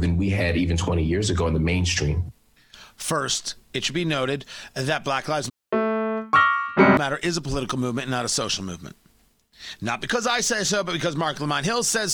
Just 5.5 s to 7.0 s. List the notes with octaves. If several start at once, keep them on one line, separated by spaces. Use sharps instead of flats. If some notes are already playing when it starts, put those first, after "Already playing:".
A3
C#6 D6 E6 F6 A#6 G7
G#1 F#2 C3 G3 G#3 C#7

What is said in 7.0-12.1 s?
Matter is a political movement, not a social movement. Not because I say so, but because Marc Lamont Hill says